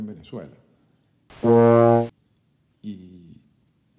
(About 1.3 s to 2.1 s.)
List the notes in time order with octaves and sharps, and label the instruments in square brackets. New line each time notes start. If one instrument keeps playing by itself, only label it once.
[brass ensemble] A#2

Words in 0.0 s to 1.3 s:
en Venezuela,